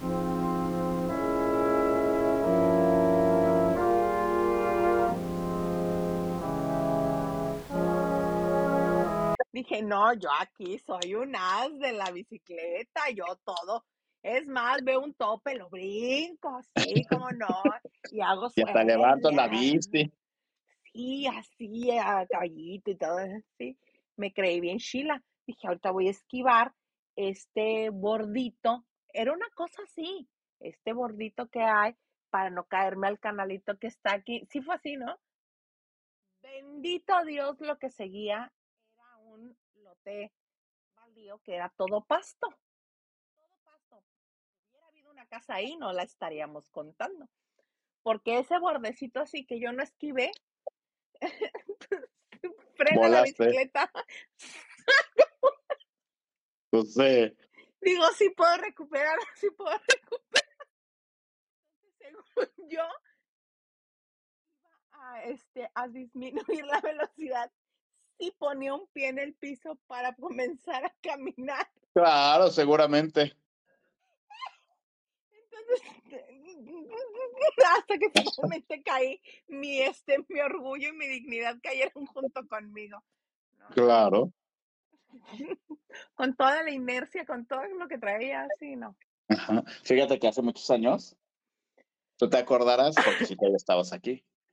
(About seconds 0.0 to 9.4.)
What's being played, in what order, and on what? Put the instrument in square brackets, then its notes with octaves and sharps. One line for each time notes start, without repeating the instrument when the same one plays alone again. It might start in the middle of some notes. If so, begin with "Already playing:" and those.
Already playing: [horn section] G#2 F3 C4
A#2 G#3 C#4 E4
G2 F3 A#3 C#4 E4
A#2 G3 A#3 F4 G#4
G2 F3 G#3 C4
C#3 E3 G#3 E4 G4
A#2 F3 G#3 C#4
E3 G#3 E4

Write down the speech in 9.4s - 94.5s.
dije, no, yo aquí soy un as de la bicicleta, yo todo. Es más, veo un tope, lo brinco, sí, cómo no, y hago Y hasta levanto la bici. Sí, así, a y todo así. Me creí bien chila. Dije, ahorita voy a esquivar este bordito. Era una cosa así, este bordito que hay para no caerme al canalito que está aquí. Sí fue así, ¿no? Bendito Dios, lo que seguía era un lote baldío que era todo pasto. Todo pasto. Hubiera habido una casa ahí, no la estaríamos contando. Porque ese bordecito así que yo no esquivé, frena la bicicleta. Entonces, Digo, sí puedo recuperar, sí puedo recuperar. Según yo, iba a, este, a disminuir la velocidad. Sí ponía un pie en el piso para comenzar a caminar. claro, seguramente. Hasta que finalmente caí, mi, este, mi orgullo y mi dignidad cayeron junto conmigo. No, Claro. Con toda la inercia, con todo lo que traía, así, no. Ajá. Fíjate que hace muchos años, tú te acordarás, porque si todavía estabas aquí,